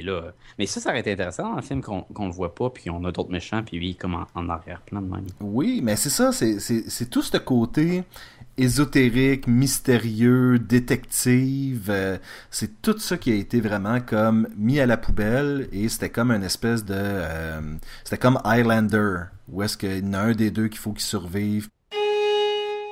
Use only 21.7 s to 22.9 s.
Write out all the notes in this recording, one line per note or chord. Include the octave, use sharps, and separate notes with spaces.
G#4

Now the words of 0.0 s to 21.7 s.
là. Mais ça, ça aurait été intéressant dans le film qu'on ne le voit pas, puis on a d'autres méchants, puis lui, comme en, arrière-plan de même. Oui, mais c'est ça, c'est tout ce côté ésotérique, mystérieux, détective. Euh, c'est tout ça qui a été vraiment comme mis à la poubelle et c'était comme une espèce de... Euh, c'était comme Highlander, où est-ce qu'il y en a un des deux qu'il faut qu'il survive,